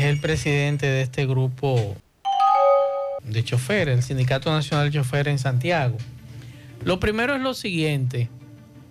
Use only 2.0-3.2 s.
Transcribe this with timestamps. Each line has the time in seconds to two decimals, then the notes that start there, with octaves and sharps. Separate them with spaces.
2.25 G5
2.32 F#5
2.40 D#6
2.47 G#5
2.55 C#5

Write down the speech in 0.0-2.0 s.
es el presidente de este grupo